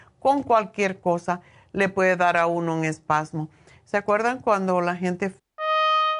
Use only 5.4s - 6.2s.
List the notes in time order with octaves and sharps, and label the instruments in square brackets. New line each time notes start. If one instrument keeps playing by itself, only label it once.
[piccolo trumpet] D#5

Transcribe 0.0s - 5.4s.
con cualquier cosa le puede dar a uno un espasmo. ¿Se acuerdan cuando la gente